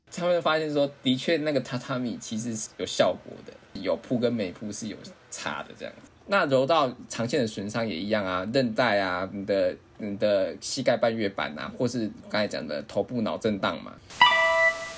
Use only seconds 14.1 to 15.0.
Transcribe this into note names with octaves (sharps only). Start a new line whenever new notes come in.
E5 B5 D6